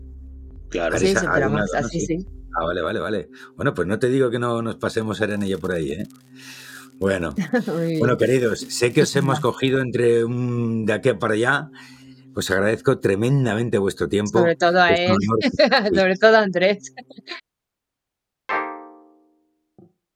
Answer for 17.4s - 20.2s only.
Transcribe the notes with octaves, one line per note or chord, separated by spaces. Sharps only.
A#3 D#4 G4 A4 C5